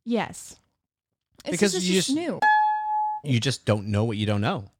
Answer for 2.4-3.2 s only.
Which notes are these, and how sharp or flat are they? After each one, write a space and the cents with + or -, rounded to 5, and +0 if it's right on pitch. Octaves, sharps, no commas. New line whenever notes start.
G#5 +45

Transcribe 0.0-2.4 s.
Yes. It's because just, you just new.